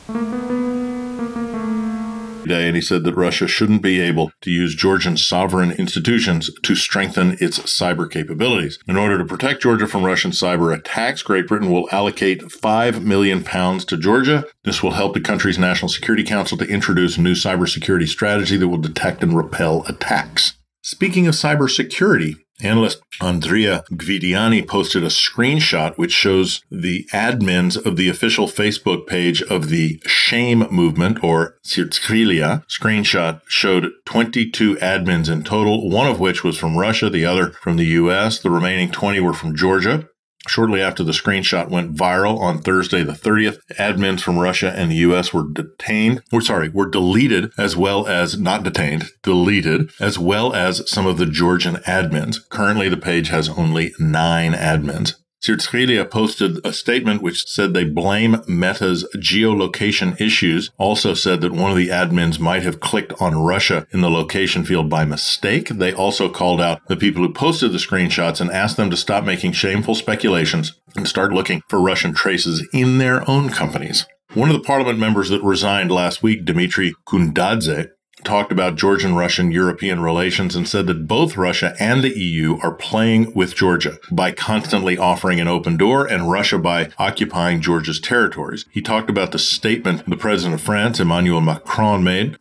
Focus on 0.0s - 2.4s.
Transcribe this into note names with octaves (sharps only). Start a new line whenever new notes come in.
A3
A#3
B3
B3
A#3
A#3
A3